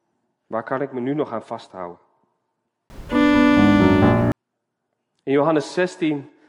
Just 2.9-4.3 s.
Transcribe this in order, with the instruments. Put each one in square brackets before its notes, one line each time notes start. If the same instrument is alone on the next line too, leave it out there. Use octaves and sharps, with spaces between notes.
[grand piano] B3 [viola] D4
[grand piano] B3
G#1
F#2
A#1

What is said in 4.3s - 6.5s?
In Johannes 16,